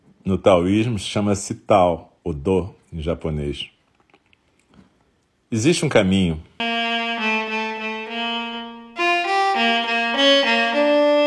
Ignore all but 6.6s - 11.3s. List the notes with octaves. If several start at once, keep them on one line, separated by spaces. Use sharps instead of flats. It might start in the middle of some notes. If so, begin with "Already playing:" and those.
Already playing: A#3
A3
A3
A3
A#3
F4
G4
A#3
A#3
C#4
A#3
D4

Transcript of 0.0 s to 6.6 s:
no taoísmo chama-se Tao, o Do em japonês. Existe um caminho